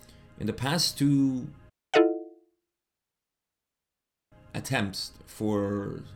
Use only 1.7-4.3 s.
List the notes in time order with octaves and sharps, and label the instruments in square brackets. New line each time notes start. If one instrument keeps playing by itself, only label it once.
[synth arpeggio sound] E4 F4 A4 D#5 F5 F#5